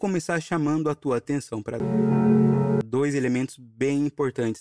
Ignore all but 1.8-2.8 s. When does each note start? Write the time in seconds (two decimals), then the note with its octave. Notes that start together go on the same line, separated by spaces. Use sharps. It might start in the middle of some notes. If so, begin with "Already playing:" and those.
Already playing: C#3 F#3 A3
2.09 C#3 F#3 A3
2.53 C#3 F#3 A3